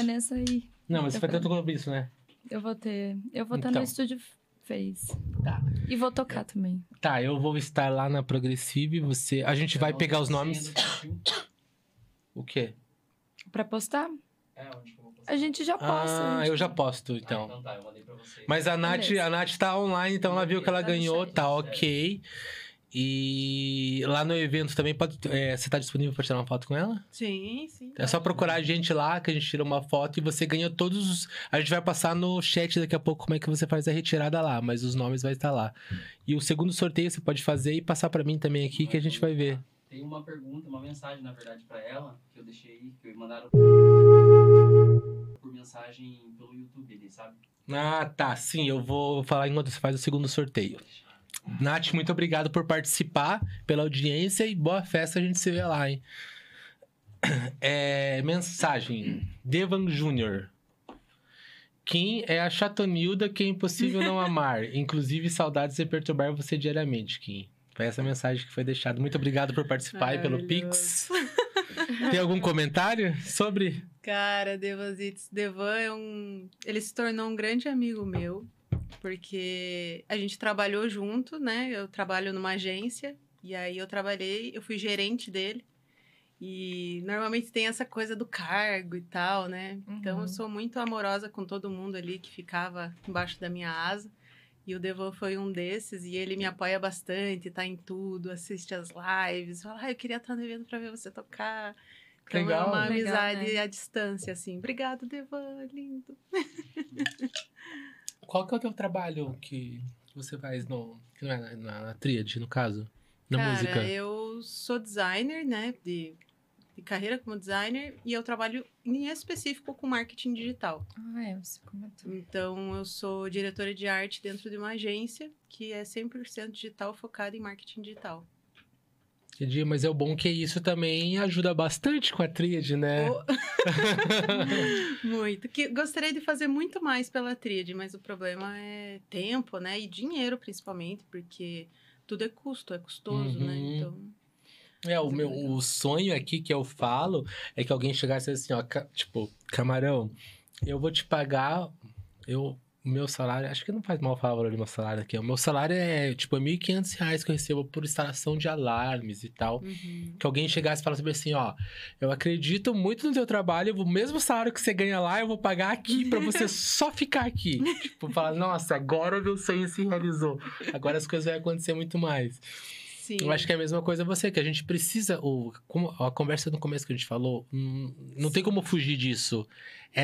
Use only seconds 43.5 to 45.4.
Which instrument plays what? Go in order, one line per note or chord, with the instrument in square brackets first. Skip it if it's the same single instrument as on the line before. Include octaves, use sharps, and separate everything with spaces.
[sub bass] A#2 [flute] G#4